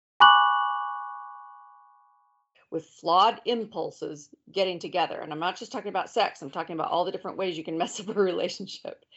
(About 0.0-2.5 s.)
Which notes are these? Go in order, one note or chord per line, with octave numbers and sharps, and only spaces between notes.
G#5 B5 C#6 D6 F#6 F#7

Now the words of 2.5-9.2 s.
with flawed impulses getting together. And I'm not just talking about sex, I'm talking about all the different ways you can mess up a relationship.